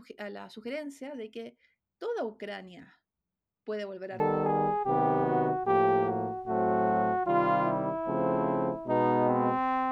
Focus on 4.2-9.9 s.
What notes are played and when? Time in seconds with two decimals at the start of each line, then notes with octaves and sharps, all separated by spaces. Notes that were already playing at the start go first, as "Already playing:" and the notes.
Already playing: D#3 G3 B3 A4
4.46 G#4
4.86 C3 D#3 F#3 B3 G4
5.26 F#4
5.65 A2 F3 A#3 G4
6.06 F#4
6.47 A2 F#3 A3 C4 F#4
7.26 C3 D#3 G3 F4
7.66 E4
8.07 C#3 F3 A3 C4
8.86 B2 G#3 B3 D#4
9.26 C4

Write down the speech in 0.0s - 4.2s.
a la sugerencia de que toda Ucrania puede volver a mm.